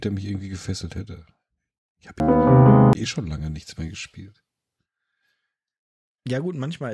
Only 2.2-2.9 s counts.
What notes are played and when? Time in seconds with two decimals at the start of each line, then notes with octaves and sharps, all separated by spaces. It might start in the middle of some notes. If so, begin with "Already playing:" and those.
Already playing: D#2
2.28 B3
2.47 C3
2.66 G#3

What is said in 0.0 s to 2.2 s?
der mich irgendwie gefesselt hätte. Ich habe